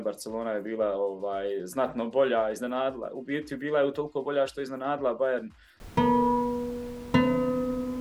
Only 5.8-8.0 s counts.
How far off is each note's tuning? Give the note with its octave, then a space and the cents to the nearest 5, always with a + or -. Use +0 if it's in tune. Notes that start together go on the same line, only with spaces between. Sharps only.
B3 -30
B3 +40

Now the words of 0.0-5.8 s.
Barcelona je bila ovaj, znatno bolja, iznenadila. U biti bila je toliko bolja što je iznenadila Bayern